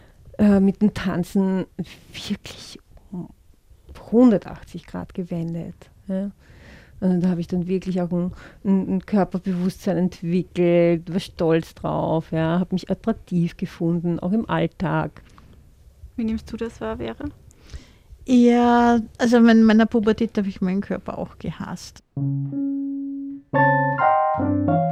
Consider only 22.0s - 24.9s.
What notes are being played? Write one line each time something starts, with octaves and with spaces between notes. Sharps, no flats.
C#3
C#4
C#3 C4 C5 C#5 A5 A6
D#5 F#5 G5 A#5 C6 F6
G2 C4 D4
E3 C#5 F5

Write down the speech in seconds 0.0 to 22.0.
äh, mit dem Tanzen wirklich um 180 Grad gewendet. Ja. Und da habe ich dann wirklich auch ein, ein, Körperbewusstsein entwickelt, war stolz drauf, ja, habe mich attraktiv gefunden, auch im Alltag. Wie nimmst du das wahr, Vera? Ja, also in meiner Pubertät habe ich meinen Körper auch gehasst.